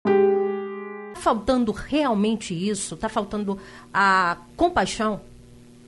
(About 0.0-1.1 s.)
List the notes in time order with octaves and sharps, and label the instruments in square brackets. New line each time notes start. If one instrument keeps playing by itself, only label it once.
[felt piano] G#3 G4